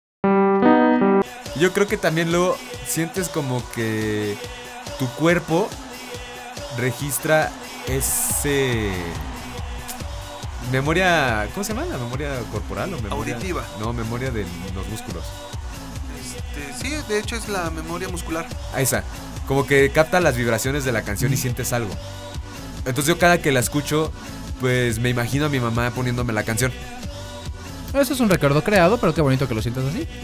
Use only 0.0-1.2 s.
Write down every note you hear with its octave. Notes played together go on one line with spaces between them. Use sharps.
G3
B3 D#4
G3